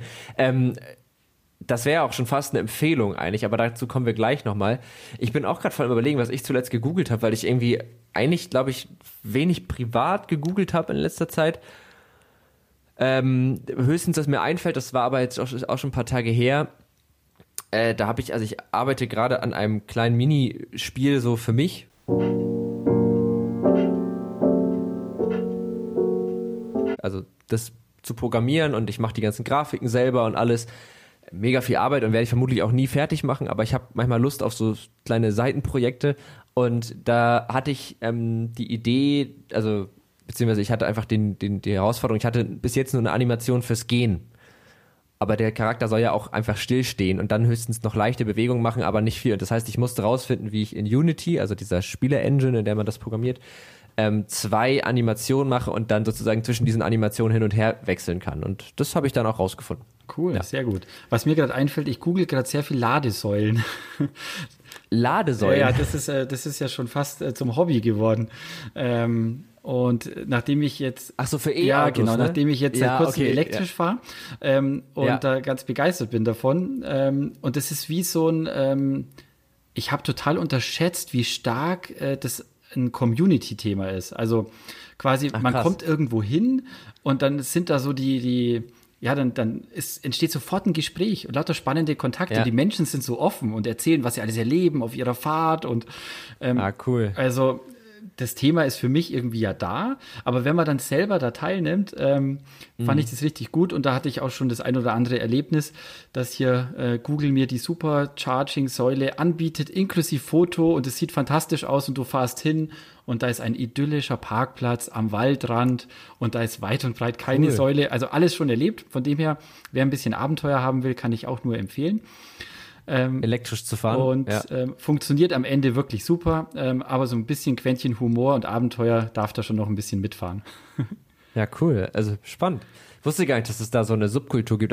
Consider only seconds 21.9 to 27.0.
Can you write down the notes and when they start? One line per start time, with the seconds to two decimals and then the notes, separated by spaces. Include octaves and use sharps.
22.08 A#2 F#3 A#3 D4
22.86 A#2 F#3 A#3 D4
23.63 F#3 A3 C4 G4 D5
24.41 F#3 A3 C4 G4 D5
25.19 F#3 A#3 F#4 A4
25.96 F#3 A#3 F#4 A4
26.75 A3 C4 G4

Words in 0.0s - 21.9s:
ähm, das wäre auch schon fast eine Empfehlung eigentlich, aber dazu kommen wir gleich nochmal. Ich bin auch gerade voll überlegen, was ich zuletzt gegoogelt habe, weil ich irgendwie eigentlich, glaube ich, wenig privat gegoogelt habe in letzter Zeit. Ähm, höchstens, was mir einfällt, das war aber jetzt auch, auch schon ein paar Tage her. Äh, da habe ich, also ich arbeite gerade an einem kleinen Minispiel so für mich,